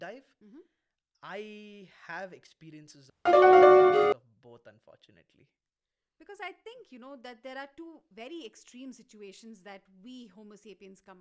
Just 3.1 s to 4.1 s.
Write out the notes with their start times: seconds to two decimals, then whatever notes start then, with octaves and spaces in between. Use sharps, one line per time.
3.25 F4 F5
3.33 F#4 D5
3.42 F#5
3.53 F5
3.63 D5
3.92 G#4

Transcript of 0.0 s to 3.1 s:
dive, I have experiences